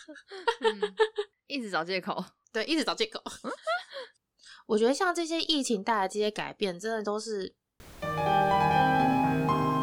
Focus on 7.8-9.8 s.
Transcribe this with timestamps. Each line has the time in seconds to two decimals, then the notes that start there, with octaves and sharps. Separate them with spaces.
8.02 D#3 D5
8.17 G#5
8.26 G3 G5
8.51 D#3 B5
8.60 G#5
8.71 C4 G5
8.81 G#5
9.00 C3 G#5
9.23 D#3
9.48 C3 C6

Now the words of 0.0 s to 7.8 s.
一直找借口，对，一直找借口。我觉得像这些疫情带来这些改变，真的都是